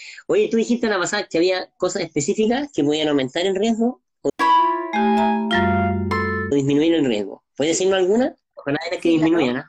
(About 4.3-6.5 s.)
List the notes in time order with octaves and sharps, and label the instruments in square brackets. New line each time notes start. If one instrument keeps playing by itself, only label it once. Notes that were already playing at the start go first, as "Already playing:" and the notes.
[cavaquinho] E4 C#5 B5
[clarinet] F4
[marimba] A3 G4 [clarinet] G#5
[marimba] E5 A#5
[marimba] F#2 G3 F4 [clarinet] F5
[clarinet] A4 [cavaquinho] C6